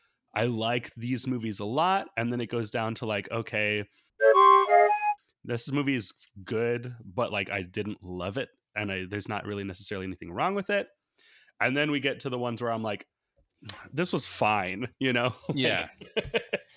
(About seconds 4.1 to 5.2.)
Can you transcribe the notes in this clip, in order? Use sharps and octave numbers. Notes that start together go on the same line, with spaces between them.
A4 C#5 E5 G6
G4 C6 C#6
G#4 D#5 F5
G#5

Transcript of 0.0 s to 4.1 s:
I like these movies a lot, and then it goes down to like okay,